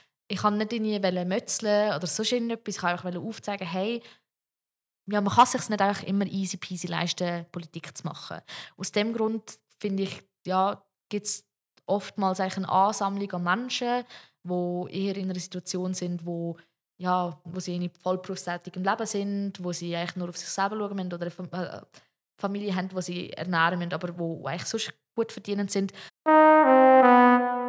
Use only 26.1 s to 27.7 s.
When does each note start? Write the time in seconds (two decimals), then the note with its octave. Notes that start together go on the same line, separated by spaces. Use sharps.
26.27 D#4
26.64 C4
27.02 B3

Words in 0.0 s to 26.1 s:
Ich kann nicht irgendwie mötzeln oder so etwas. Ich wollte einfach aufzeigen, hey, ja, man kann es sich nicht einfach immer easy peasy leisten, Politik zu machen. Aus dem Grund finde ich, ja, gibt es oftmals eine Ansammlung an Menschen, die eher in einer Situation sind, wo ja, wo sie nicht vollberufstätig im Leben sind, wo sie eigentlich nur auf sich selber schauen müssen oder eine äh, Familie haben, die sie ernähren müssen, aber wo eigentlich sonst gut verdienend sind.